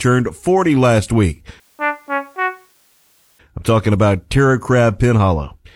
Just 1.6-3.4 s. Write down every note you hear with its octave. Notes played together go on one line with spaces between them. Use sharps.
D4
C#4
F#4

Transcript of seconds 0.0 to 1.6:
turned 40 last week.